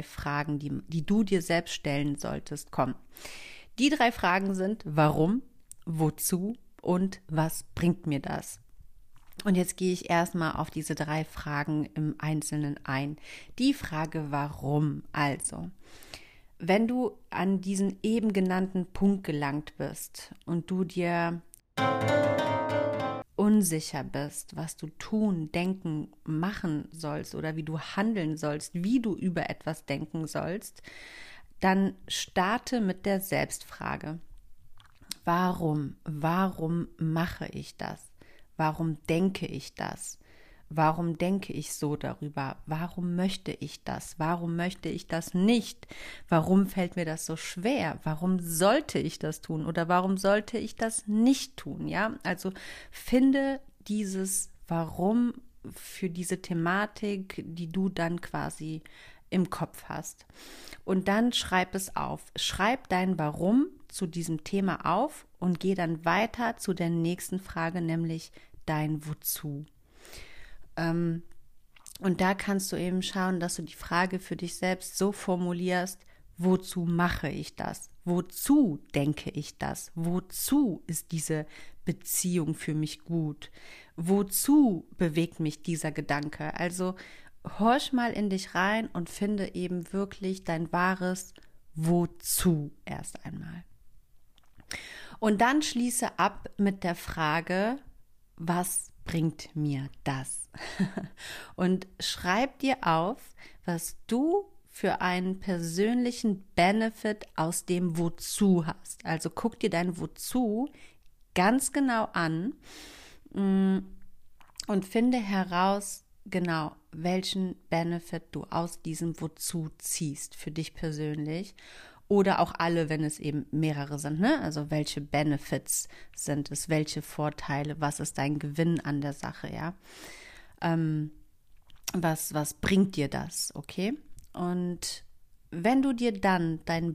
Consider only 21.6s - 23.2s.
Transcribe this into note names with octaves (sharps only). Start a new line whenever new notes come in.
A2 C4
A2
D4
A2
D#4
A2
A2 D4
A2
C4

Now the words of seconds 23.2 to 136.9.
unsicher bist, was du tun, denken, machen sollst oder wie du handeln sollst, wie du über etwas denken sollst, dann starte mit der Selbstfrage. Warum? Warum mache ich das? Warum denke ich das? Warum denke ich so darüber? Warum möchte ich das? Warum möchte ich das nicht? Warum fällt mir das so schwer? Warum sollte ich das tun oder warum sollte ich das nicht tun? Ja, also finde dieses Warum für diese Thematik, die du dann quasi im Kopf hast. Und dann schreib es auf. Schreib dein Warum zu diesem Thema auf und geh dann weiter zu der nächsten Frage, nämlich dein Wozu. Ähm, und da kannst du eben schauen, dass du die Frage für dich selbst so formulierst, wozu mache ich das? Wozu denke ich das? Wozu ist diese Beziehung für mich gut? Wozu bewegt mich dieser Gedanke? Also horch mal in dich rein und finde eben wirklich dein wahres Wozu erst einmal. Und dann schließe ab mit der Frage, was bringt mir das? Und schreib dir auf, was du für einen persönlichen Benefit aus dem Wozu hast. Also guck dir dein Wozu ganz genau an mm, und finde heraus, genau, welchen Benefit du aus diesem Wozu ziehst für dich persönlich oder auch alle, wenn es eben mehrere sind. Ne? Also welche Benefits sind es, welche Vorteile, was ist dein Gewinn an der Sache, ja. Ähm, was, was bringt dir das, okay? Und wenn du dir dann dein